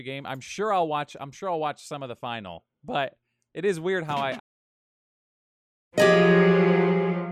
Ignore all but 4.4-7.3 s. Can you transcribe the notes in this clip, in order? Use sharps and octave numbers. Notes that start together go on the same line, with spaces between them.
F3 F#3 G4 G#4 D#5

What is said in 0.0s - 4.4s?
a game. I'm sure I'll watch. I'm sure I'll watch some of the final, but it is weird how I,